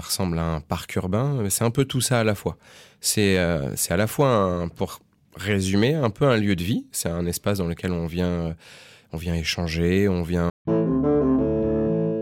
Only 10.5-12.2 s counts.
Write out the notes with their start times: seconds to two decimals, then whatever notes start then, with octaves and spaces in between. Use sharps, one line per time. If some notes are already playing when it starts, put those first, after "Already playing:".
10.67 A2 E3
10.85 C3
10.91 D2
11.03 D3
11.15 D2
11.21 C3
11.38 D2 A2
11.62 D2
11.86 E3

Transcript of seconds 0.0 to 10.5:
ressemble à un parc urbain. C'est un peu tout ça à la fois. C'est euh, à la fois, un, pour résumer, un peu un lieu de vie. C'est un espace dans lequel on vient on vient échanger, on vient